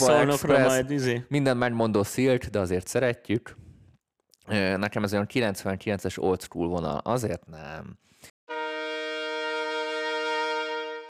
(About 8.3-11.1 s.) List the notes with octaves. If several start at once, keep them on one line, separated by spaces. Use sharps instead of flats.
D#4 A#4